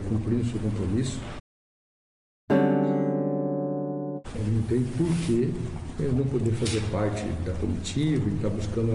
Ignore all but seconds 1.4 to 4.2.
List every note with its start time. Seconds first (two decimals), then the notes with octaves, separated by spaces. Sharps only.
2.50 D3 F#3 G3 C4 C#4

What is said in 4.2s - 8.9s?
não tem por que ele não poder fazer parte da comitiva e estar tá buscando a